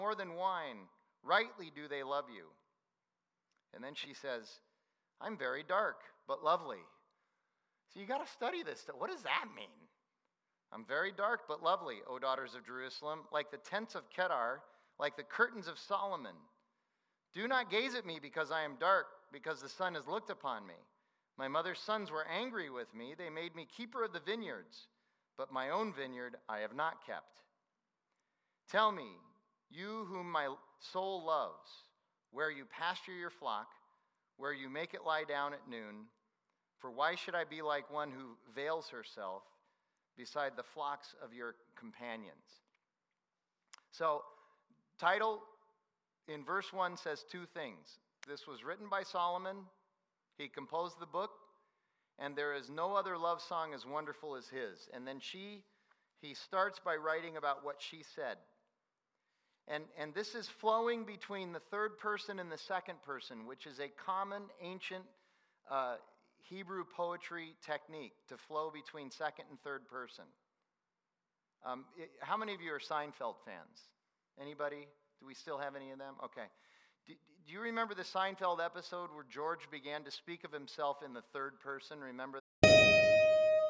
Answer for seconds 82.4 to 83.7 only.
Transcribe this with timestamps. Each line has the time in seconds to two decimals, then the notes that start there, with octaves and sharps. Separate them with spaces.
82.64 D#5